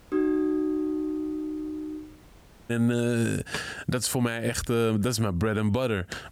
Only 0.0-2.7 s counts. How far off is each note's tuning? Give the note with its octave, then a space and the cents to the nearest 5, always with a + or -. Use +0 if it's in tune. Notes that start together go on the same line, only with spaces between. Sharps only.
D#4 -25 F#4 +20 D#6 +0